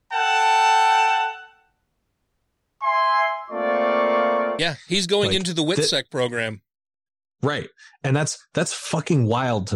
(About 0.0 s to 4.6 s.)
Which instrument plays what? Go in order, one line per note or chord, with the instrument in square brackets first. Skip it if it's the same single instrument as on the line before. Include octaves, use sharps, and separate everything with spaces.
[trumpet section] A4 F#5 G5 A5
E5 G#5 C6
A3 A#3 C4 F4 D5 C#6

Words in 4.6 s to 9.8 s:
yeah, he's going like, into the WITSEC program. Right and that's that's fucking wild to